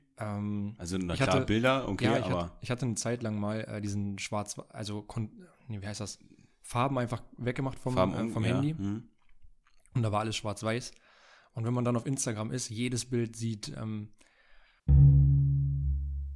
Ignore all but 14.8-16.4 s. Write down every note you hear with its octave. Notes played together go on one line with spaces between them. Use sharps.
C#2